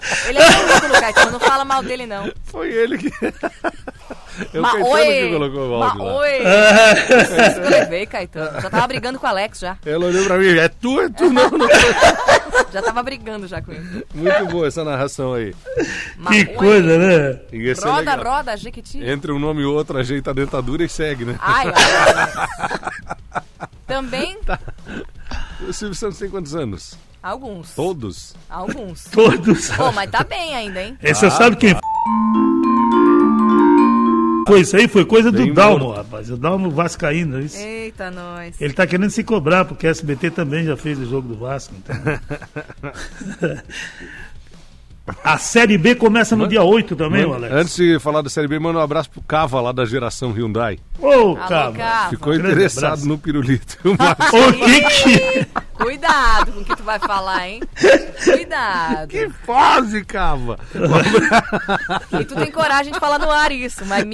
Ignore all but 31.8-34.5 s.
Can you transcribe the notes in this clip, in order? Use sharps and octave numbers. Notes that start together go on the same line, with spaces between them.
A5
A#5
A3 C6
C4 E4
A#3 C6
A#5
D4 F4 C6
D6
A3 D6
C6
D4 F4
A#5
A#3 C6
E4